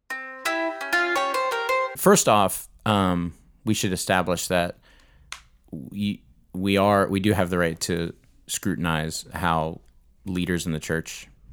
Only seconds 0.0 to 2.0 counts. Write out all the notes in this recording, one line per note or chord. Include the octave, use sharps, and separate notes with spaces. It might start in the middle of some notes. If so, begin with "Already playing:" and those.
C4
E4 G4 E5
C#4
F4 F5
C#4 G4 C#5
C5
G4 A#4
C5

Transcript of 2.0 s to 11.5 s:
First off, um, we should establish that we we are we do have the right to scrutinize how leaders in the church